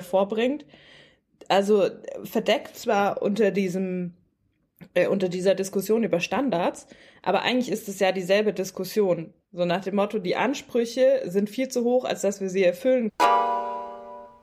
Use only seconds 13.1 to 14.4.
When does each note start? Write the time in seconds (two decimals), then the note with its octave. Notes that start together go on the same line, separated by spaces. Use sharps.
13.20 G3 A#3 G#4 B4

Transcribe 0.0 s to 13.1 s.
vorbringt. Also verdeckt zwar unter diesem äh, unter dieser Diskussion über Standards, aber eigentlich ist es ja dieselbe Diskussion. So nach dem Motto, die Ansprüche sind viel zu hoch, als dass wir sie erfüllen